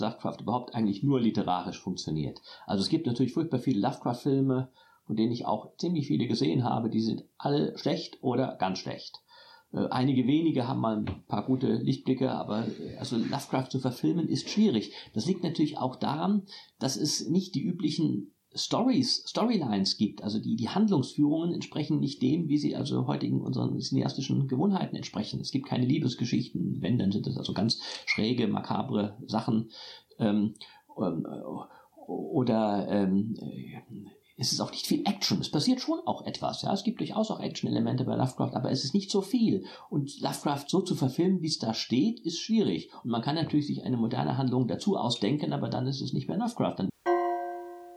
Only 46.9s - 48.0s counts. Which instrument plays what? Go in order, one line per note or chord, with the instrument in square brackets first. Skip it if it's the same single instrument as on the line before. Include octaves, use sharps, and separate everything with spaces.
[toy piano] F4 C#5 F5 F#5 B5 C6